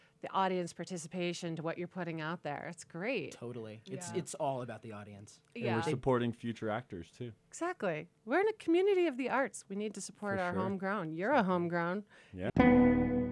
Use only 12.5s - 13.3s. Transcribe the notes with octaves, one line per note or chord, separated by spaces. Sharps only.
D#1 B3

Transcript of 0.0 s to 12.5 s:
the audience participation to what you're putting out there it's great Totally. It's Yeah. it's all about the audience. And we're supporting future actors too. exactly we're in a community of the arts we need to support For our sure. homegrown you're a homegrown Yeah.